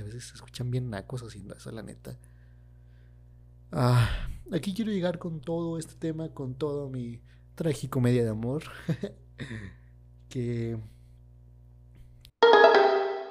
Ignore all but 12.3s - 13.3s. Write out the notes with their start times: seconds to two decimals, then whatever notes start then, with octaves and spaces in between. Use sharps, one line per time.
12.43 A#4
12.53 G#4
12.64 E5
12.74 G4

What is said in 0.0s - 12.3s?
A veces se escuchan bien nacos haciendo eso, la neta. Ah, aquí quiero llegar con todo este tema, con todo mi tragicomedia de amor. que